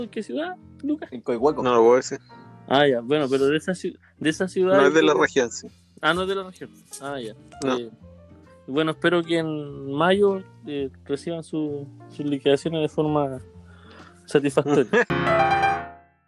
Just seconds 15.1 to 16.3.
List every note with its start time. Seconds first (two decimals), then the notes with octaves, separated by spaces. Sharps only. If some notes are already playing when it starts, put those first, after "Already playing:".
Already playing: E2 C#3 F3
15.27 E5
15.39 G5
15.51 G5
15.63 G5